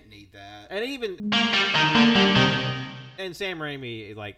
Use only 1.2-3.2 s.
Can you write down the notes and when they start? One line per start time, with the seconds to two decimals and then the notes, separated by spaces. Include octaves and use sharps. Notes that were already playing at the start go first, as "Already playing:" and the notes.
Already playing: G#3
1.33 A#3
1.54 G3
1.75 D#3
1.95 D3 A#3
2.15 D3 G3
2.36 C3 D#3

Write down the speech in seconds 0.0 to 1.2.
didn't need that. And even